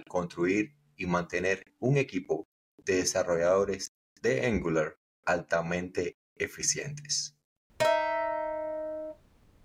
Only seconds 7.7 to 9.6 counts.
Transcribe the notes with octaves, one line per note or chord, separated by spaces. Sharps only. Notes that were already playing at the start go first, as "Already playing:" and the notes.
D#4 E5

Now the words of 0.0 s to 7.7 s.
construir y mantener un equipo de desarrolladores de Angular altamente eficientes?